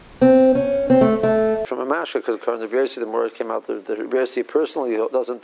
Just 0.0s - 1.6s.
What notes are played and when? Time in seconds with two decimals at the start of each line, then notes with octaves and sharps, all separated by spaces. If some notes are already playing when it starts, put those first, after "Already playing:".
0.21 C4
0.55 C#4
0.90 C4
1.01 A3
1.23 A3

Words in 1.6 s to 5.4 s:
from a mashka because according to Bersi, the more it came out, the, the Bersi personally doesn't